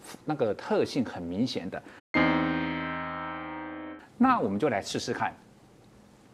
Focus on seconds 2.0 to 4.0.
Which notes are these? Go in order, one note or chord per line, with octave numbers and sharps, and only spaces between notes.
E2 C4 D#4 C7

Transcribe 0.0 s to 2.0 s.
那个特性很明显的。